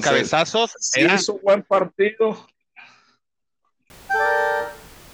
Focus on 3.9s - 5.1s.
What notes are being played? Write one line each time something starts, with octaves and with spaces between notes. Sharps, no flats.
A4 A#4 D5 G5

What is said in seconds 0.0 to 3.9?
cabezazos. Sí hizo buen partido.